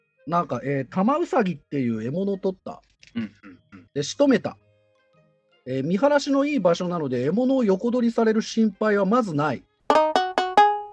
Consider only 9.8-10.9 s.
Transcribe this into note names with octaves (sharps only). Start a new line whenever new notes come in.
D4
D#4
F#4
F#4
G#4